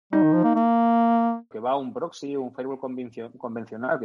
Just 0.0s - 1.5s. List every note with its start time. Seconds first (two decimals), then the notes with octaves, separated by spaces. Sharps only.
0.13 G3 D#4
0.23 D#3
0.33 F3
0.44 A#3
0.55 A#3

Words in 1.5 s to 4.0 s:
que va un proxy, un firewall convencional, que